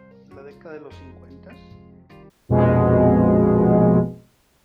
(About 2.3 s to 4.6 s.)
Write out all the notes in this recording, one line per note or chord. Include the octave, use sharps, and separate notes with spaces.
A#1 F2 B2 G#3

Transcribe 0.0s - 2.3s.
en la década de los 50